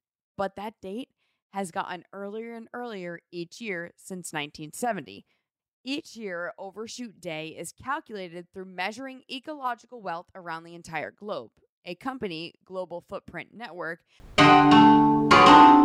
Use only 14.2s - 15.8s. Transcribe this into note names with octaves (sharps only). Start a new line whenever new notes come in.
D3 G4 C5 D#5 F#5 G5
A3
F4 F#4 G#4 B4 C#5 D5
C4 D4 D#4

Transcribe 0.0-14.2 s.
But that date has gotten earlier and earlier each year since 1970 each year, Overshoot Day is calculated through measuring ecological wealth around the entire globe. A company, Global Footprint Network,